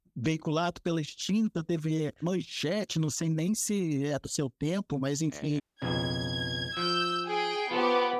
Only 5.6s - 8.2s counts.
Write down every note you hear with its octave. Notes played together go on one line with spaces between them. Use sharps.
B1 F2 C#3 G#6
F3 E6 G6
G#4 G5
B3 F4 G4 A4 C5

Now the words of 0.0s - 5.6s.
veiculado pela extinta TV Manchete, não sei nem se é do seu tempo, mas enfim.